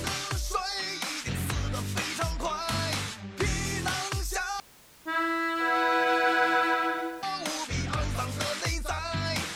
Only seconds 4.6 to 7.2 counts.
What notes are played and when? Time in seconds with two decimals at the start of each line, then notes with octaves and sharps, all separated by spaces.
5.07 E4
5.64 B4 F#5